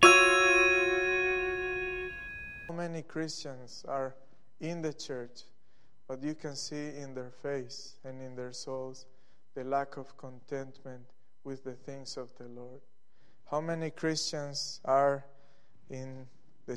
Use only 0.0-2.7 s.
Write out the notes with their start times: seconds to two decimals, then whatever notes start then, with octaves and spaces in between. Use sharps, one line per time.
0.03 F4 F#4 C#5 E6 G#6 D#7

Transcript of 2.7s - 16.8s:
many Christians are in the church, but you can see in their face and in their souls the lack of contentment with the things of the Lord. How many Christians are in the